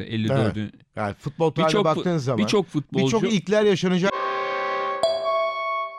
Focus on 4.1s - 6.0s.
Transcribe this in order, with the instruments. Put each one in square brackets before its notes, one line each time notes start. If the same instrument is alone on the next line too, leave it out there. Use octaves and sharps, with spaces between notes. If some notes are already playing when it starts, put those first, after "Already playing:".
[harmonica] G4 C5 C#5
[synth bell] E5
[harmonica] C#6